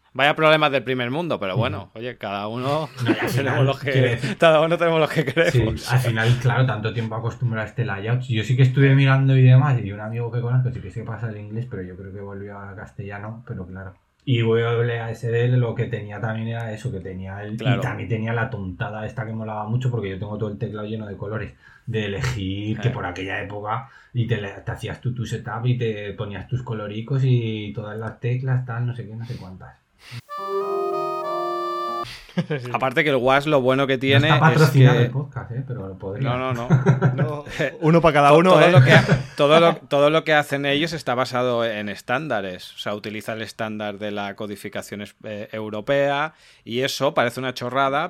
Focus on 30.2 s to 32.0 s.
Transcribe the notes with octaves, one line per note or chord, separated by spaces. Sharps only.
D5
G3
G3
F3 D#5
D#3 D#5
F3 D5
A#2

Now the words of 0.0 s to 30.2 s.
Vaya problemas del primer mundo, pero bueno, oye, cada uno tenemos los que, cada uno tenemos los que queremos. Al final, claro, tanto tiempo acostumbrado a este layout. Yo sí que estuve mirando y demás, y un amigo que conozco sí que se pasa el inglés, pero yo creo que volvió a castellano, pero claro. Y WASD lo que tenía también era eso, que tenía el. Claro. Y también tenía la tontada esta que molaba mucho, porque yo tengo todo el teclado lleno de colores. De elegir que Eh. por aquella época y te, te hacías tú tu setup y te ponías tus coloricos y todas las teclas, tal, no sé qué, no sé cuántas.